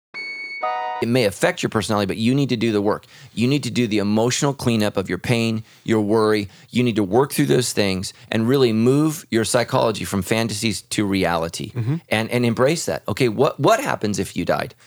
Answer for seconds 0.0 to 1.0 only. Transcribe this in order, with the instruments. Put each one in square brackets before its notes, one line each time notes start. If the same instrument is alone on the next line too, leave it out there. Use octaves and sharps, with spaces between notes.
[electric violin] C#7
[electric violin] B4 A#5 [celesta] D#5 F#5 D#6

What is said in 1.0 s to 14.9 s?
It may affect your personality, but you need to do the work. You need to do the emotional cleanup of your pain, your worry. You need to work through those things and really move your psychology from fantasies to reality mm-hmm. and, and embrace that. Okay, what, what happens if you died?